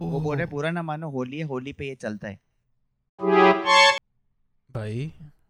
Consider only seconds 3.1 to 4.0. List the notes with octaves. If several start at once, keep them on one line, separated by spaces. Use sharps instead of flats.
F#3 E4 G4 G#4
C#5 A5 C6 C#6